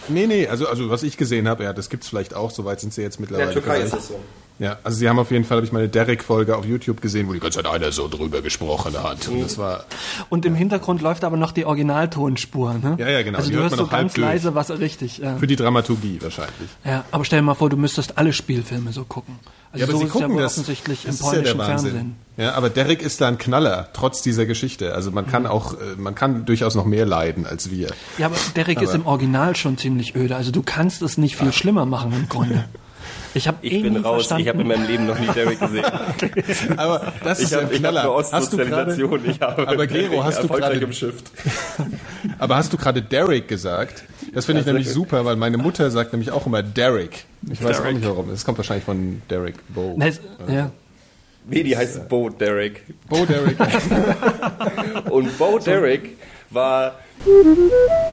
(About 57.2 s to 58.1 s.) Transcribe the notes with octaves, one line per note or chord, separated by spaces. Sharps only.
G4
D#4
F4
B4
E5